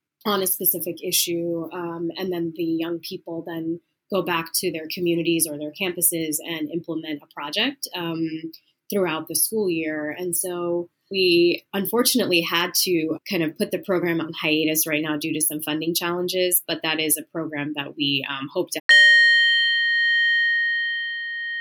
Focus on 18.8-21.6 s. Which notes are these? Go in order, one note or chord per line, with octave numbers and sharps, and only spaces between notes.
A#6 G7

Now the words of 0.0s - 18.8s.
on a specific issue. Um, and then the young people then go back to their communities or their campuses and implement a project. Throughout the school year. And so we unfortunately had to kind of put the program on hiatus right now due to some funding challenges, but that is a program that we um, hope to